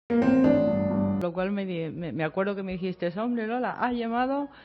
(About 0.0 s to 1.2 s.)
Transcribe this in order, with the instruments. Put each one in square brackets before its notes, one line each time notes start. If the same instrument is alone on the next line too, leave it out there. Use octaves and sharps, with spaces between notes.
[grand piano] A#3
[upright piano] A1 [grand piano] C4
[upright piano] A1 [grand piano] D4
[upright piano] G2
G2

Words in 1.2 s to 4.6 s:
lo cual me, me, acuerdo que me dijiste, hombre Lola, has llamado